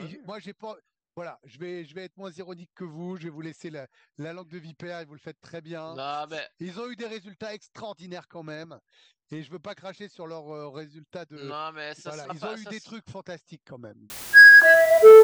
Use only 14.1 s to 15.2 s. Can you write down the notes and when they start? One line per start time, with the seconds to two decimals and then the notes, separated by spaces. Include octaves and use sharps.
14.34 G#6
14.63 E5
14.89 E5
15.02 A4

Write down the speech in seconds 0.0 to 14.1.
moi, j'ai pas. Voilà, je vais, je vais être moins ironique que vous. Je vais vous laisser la, la langue de vipère et vous le faites très bien. Non, mais Ils ont eu des résultats extraordinaires quand même. Et je veux pas cracher sur leurs euh, résultats de. non, mais ça Voilà, sera ils pas- ont eu ça des trucs fantastiques quand même.